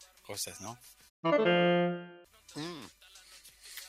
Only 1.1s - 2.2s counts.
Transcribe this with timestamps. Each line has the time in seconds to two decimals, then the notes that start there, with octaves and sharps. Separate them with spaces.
1.25 E3
1.31 D4
1.38 A3
1.45 F3